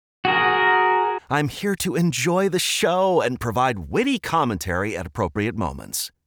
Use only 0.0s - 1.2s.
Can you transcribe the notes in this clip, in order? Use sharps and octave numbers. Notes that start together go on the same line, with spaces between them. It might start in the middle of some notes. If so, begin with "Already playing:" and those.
F#4 G#4 A#4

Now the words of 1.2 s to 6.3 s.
I'm here to enjoy the show and provide witty commentary at appropriate moments.